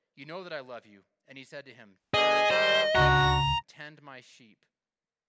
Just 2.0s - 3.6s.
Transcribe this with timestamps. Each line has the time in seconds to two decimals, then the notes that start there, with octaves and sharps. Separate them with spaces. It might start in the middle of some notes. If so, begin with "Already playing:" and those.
2.14 B2 D3 G#4 D#5
2.50 G#2 D#3 G3 C5
2.95 D1 C#2 C#3 D4 F#4 A#5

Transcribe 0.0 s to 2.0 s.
you know that I love you. And he said to him,